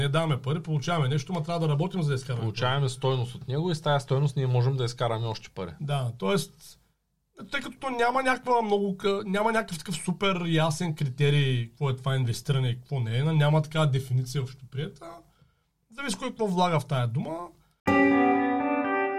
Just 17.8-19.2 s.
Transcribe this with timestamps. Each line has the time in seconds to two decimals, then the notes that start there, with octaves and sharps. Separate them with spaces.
17.87 C#4 G4
18.11 B3
18.35 B3
18.60 D4
18.84 G4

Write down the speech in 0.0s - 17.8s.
Ние даваме пари, получаваме нещо, но трябва да работим за да изкараме. Получаваме стойност от него и с тази стойност ние можем да изкараме още пари. Да, т.е. тъй като то няма някаква много, няма някакъв такъв супер ясен критерий, какво е това инвестиране и какво не е, няма такава дефиниция общо прията. Зависи кой какво влага в тая дума.